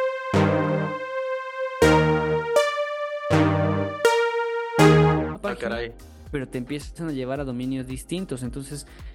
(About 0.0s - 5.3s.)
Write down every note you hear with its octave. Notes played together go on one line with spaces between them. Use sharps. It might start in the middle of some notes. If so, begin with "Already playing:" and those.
Already playing: C5
G2 D#3
D#2 D#3 A#4
D5
G2 D#3
A#4
D#2 D#3 G#4